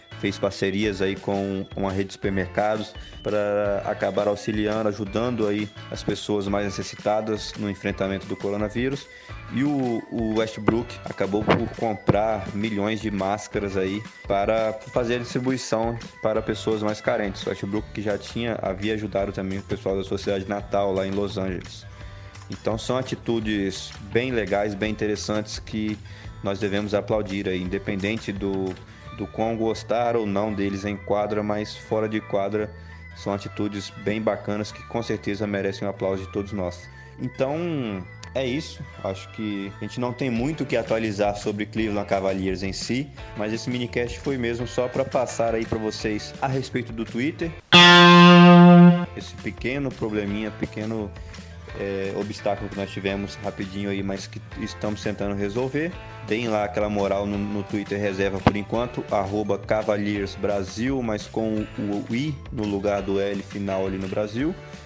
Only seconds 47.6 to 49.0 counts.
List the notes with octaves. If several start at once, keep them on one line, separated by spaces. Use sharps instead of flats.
F3